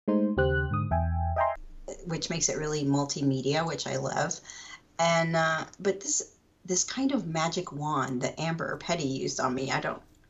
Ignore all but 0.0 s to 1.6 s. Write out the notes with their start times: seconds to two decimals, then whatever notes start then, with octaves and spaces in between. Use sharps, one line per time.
0.08 G#3 A3 D#4 C5
0.37 D#2 C#3 G4 C5 F#6
0.71 G#2 D3 D#6
0.91 E2 E5 G5 G#5
1.36 D#5 E5 G5 G#5 A#5 C6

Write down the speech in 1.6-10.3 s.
which makes it really multimedia, which I love. And, uh, but this, this kind of magic wand that Amber or Petty used on me, I don't,